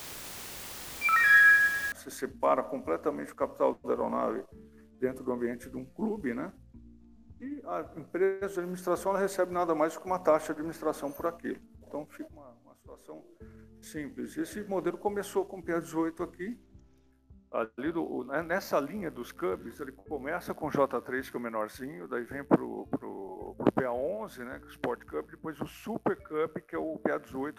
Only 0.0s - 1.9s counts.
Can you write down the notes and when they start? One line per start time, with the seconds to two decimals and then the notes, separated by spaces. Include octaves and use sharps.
1.01 D7
1.09 E6
1.16 A#6
1.24 G#6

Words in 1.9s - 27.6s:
Você separa completamente o capital da aeronave dentro do ambiente de um clube, né? E a empresa de administração recebe nada mais que uma taxa de administração por aquilo. Então fica uma, uma situação simples. Esse modelo começou com o PA18 aqui. Ali do, né, nessa linha dos Cubs, ele começa com o J3, que é o menorzinho, daí vem para o PA11, né, que é o Sport Cup, depois o Super Cup, que é o PA18,